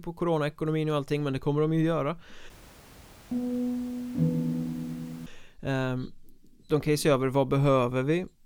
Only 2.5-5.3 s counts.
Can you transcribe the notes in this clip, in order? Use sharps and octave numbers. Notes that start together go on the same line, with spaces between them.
B3
D#3 E3 B3 C#4 D4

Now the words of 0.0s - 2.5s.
på coronaekonomin och allting men det kommer de ju göra.